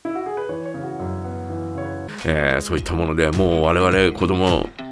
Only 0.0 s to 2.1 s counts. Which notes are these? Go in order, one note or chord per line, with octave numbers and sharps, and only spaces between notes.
E4
F#4
G#4
B4
E3 C#5
C#5
C#3
F#4
F#2
B3
E3
C#3 C#5
B4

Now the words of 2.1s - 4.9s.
えーそういったものでもう我々子供